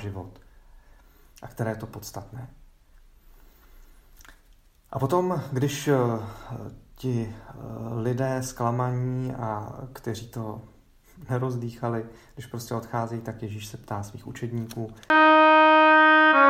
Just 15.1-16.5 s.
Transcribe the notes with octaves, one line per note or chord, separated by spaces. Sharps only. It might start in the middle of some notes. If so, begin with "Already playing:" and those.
Already playing: D#4
C#4